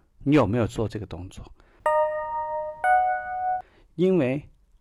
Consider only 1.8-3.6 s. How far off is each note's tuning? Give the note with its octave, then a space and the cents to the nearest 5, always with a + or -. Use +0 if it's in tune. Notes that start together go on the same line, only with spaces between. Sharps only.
D#5 -30 A#5 +0
D#5 -25 F#5 -5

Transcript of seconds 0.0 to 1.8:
你有没有做这个动作？